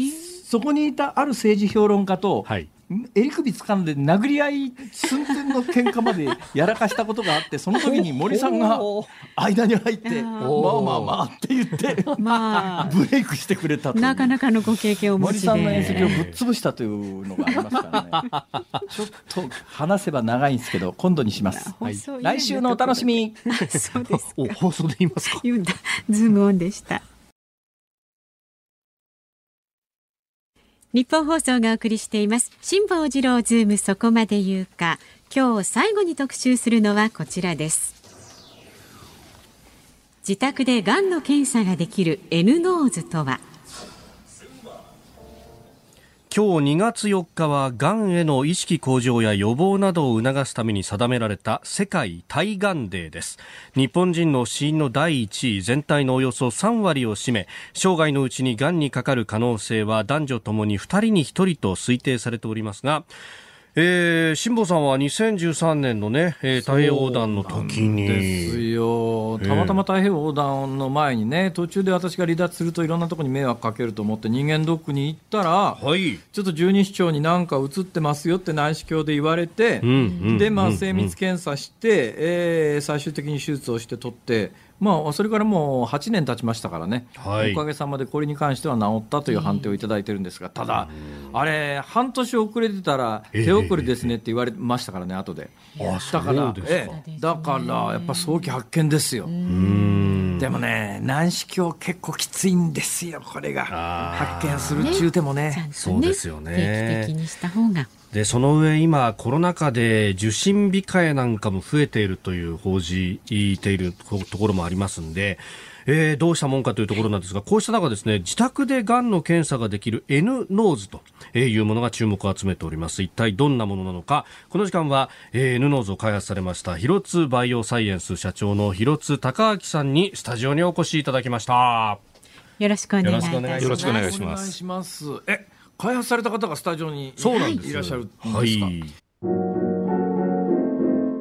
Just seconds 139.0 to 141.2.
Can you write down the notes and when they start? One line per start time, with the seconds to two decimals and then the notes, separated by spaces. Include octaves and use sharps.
139.22 A#2 F#3 A#3 D#4 F#4
139.53 A#2 F#3 A#3 D#4 F#4
139.85 F#3 A#3 C#4 F#4 A4
140.16 F#3 A#3 C#4 F#4 A4
140.47 F3 A3 C4 D#4
140.79 F3 A3 C4 D#4